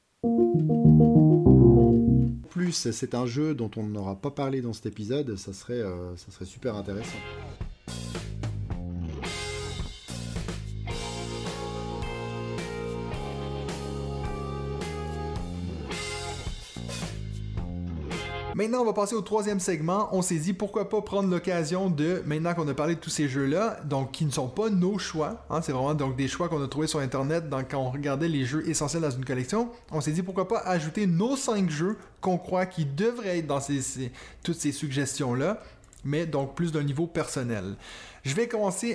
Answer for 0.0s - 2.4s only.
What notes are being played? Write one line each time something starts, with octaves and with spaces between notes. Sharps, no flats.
A#3
F4
D#3
A#3
D#2
A#3
D#3
F4
C2
A#2
A#3
A#3
C2